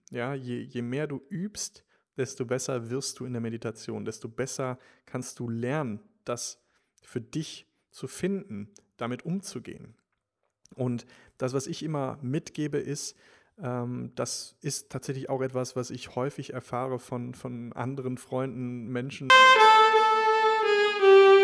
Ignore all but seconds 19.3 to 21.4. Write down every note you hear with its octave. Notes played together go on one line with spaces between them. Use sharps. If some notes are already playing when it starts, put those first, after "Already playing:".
Already playing: C5
A4
A4
G#4
G4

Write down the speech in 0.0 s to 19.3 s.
Ja, je, je mehr du übst, desto besser wirst du in der Meditation, desto besser kannst du lernen, das für dich zu finden, damit umzugehen. Und das, was ich immer mitgebe, ist, ähm, das ist tatsächlich auch etwas, was ich häufig erfahre von, von anderen Freunden, Menschen,